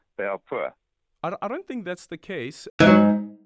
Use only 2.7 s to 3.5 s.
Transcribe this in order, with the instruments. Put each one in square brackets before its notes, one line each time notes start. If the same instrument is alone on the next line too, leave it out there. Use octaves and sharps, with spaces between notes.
[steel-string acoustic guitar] G#2 [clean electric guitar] E3
[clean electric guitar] F#3